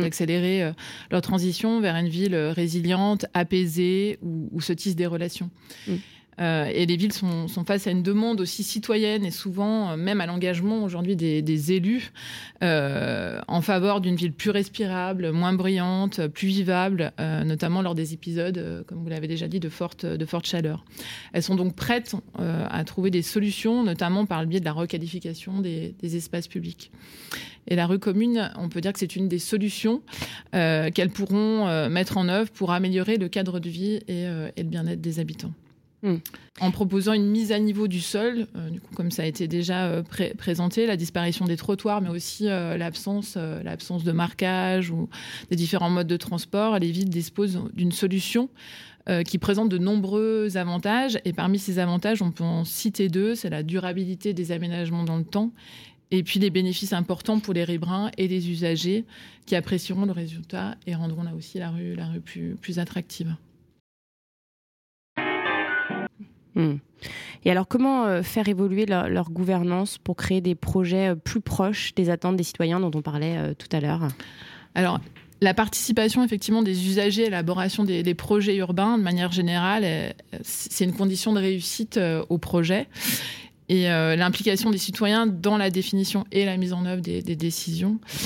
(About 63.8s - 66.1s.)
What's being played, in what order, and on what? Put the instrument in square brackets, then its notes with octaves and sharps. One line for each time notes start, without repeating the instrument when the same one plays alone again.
[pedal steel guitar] D#4 F4 F#4 G#4 A4
D#4 G4 G#4 C5 D5
F#6
G3 A#3 D4 F#4